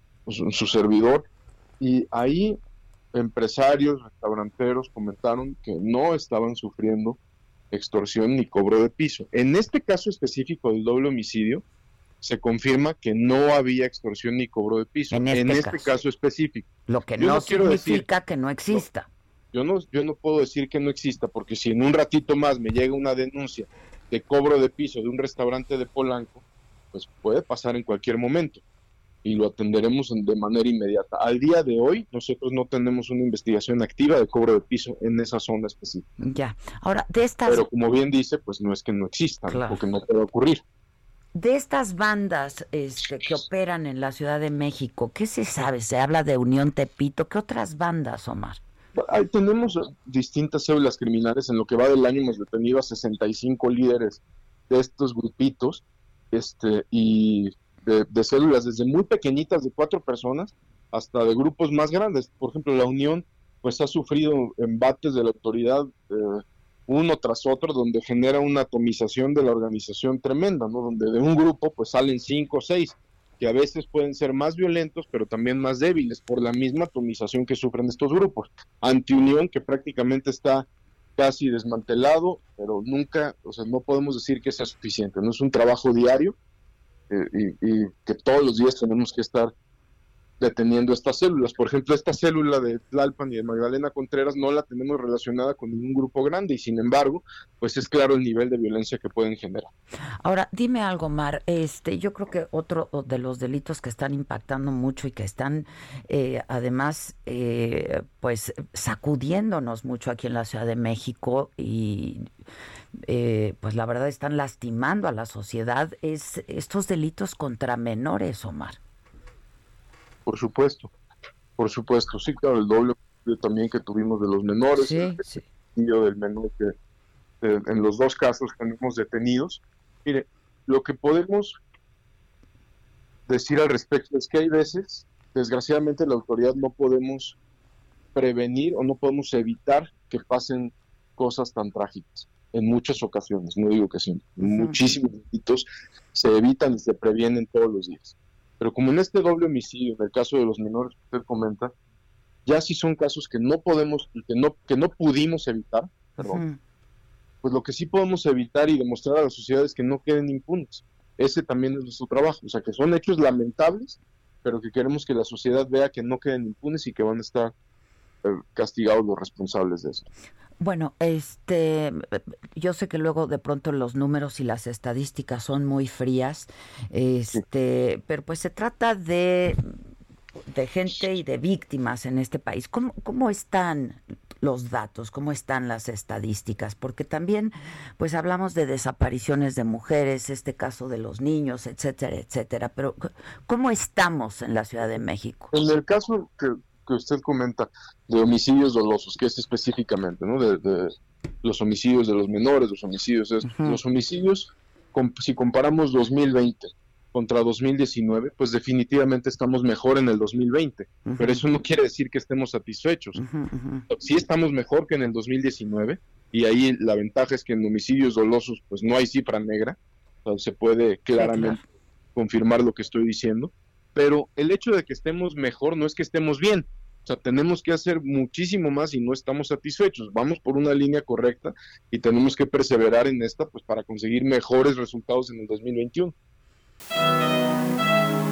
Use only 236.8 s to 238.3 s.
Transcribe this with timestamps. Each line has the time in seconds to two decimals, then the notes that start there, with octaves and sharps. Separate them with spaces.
236.91 D#3 F#3 B3 E5
237.20 D#5
237.78 D#3 G#3 C#4 E5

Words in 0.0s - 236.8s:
su, su servidor, y ahí empresarios, restauranteros comentaron que no estaban sufriendo extorsión ni cobro de piso. En este caso específico del doble homicidio, se confirma que no había extorsión ni cobro de piso. En este, este caso. específico. Lo que no, significa que no exista. yo no, yo no puedo decir que no exista, porque si en un ratito más me llega una denuncia de cobro de piso de un restaurante de Polanco, pues puede pasar en cualquier momento y lo atenderemos de manera inmediata. Al día de hoy, nosotros no tenemos una investigación activa de cobro de piso en esa zona específica. Ya. Ahora, de estas. Pero como bien dice, pues no es que no existan o que no pueda ocurrir. De estas bandas este, que operan en la Ciudad de México, ¿qué se sabe? Se habla de Unión Tepito. ¿Qué otras bandas, Omar? Ahí tenemos distintas células criminales. En lo que va del año hemos detenido a 65 líderes de estos grupitos este, y de, células desde muy pequeñitas de cuatro personas hasta de grupos más grandes. Por ejemplo, la Unión pues ha sufrido embates de la autoridad eh, uno tras otro, donde genera una atomización de la organización tremenda, ¿no? Donde de un grupo pues salen cinco o seis, que a veces pueden ser más violentos, pero también más débiles por la misma atomización que sufren estos grupos. Antiunión, que prácticamente está casi desmantelado, pero nunca, o sea, no podemos decir que sea suficiente, no es un trabajo diario eh, y, y, que todos los días tenemos que estar deteniendo estas células. Por ejemplo, esta célula de Tlalpan y de Magdalena Contreras no la tenemos relacionada con ningún grupo grande y sin embargo, pues es claro el nivel de violencia que pueden generar. Ahora, dime algo, Mar. Este, yo creo que otro de los delitos que están impactando mucho y que están eh, además, eh, pues sacudiéndonos mucho aquí en la Ciudad de México y eh, pues la verdad están lastimando a la sociedad es estos delitos contra menores, Omar por supuesto, por supuesto, sí, claro, el doble también que tuvimos de los menores, sí, el sí. del menor que en los dos casos tenemos detenidos. Mire, lo que podemos decir al respecto es que hay veces, desgraciadamente, la autoridad no podemos prevenir o no podemos evitar que pasen cosas tan trágicas en muchas ocasiones, no digo que siempre, muchísimos delitos se evitan y se previenen todos los días. Pero como en este doble homicidio, en el caso de los menores que usted comenta, ya sí son casos que no podemos que no, que no pudimos evitar, perdón, pues lo que sí podemos evitar y demostrar a la sociedad es que no queden impunes. Ese también es nuestro trabajo. O sea, que son hechos lamentables, pero que queremos que la sociedad vea que no queden impunes y que van a estar eh, castigados los responsables de eso. Bueno, este, yo sé que luego de pronto los números y las estadísticas son muy frías, este, pero pues se trata de, de gente y de víctimas en este país. ¿Cómo, cómo están los datos, cómo están las estadísticas, porque también pues hablamos de desapariciones de mujeres, este caso de los niños, etcétera, etcétera, pero ¿cómo estamos en la Ciudad de México? En el caso que, que usted comenta de homicidios dolosos, que es específicamente, ¿no? De, los homicidios de los menores, los homicidios, los homicidios, si comparamos 2020 contra 2019, pues definitivamente estamos mejor en el 2020, pero eso no quiere decir que estemos satisfechos. Sí estamos mejor que en el 2019 y ahí la ventaja es que en homicidios dolosos pues no hay cifra negra, se puede claramente confirmar lo que estoy diciendo, pero el hecho de que estemos mejor no es que estemos bien, o sea, tenemos que hacer muchísimo más y no estamos satisfechos. Vamos por una línea correcta y tenemos que perseverar en esta pues para conseguir mejores resultados en el 2021.